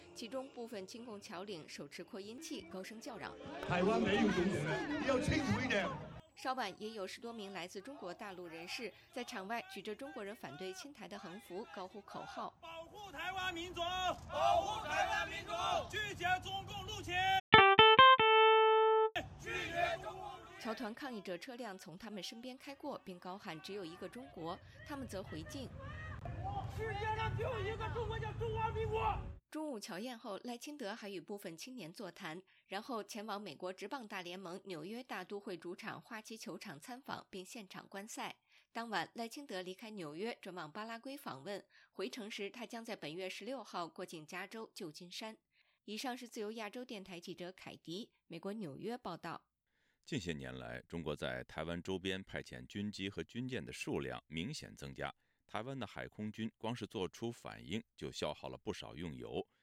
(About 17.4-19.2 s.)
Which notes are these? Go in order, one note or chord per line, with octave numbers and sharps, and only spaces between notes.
A4
G4
A4
C5
A4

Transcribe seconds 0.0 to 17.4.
其中部分亲共侨领手持扩音器，高声叫嚷：“台湾没有中国，要清楚一点。”稍晚，也有十多名来自中国大陆人士在场外举着中国人反对侵台的横幅，高呼口号：“保护台湾民主，保护台湾民主，拒绝中共入侵，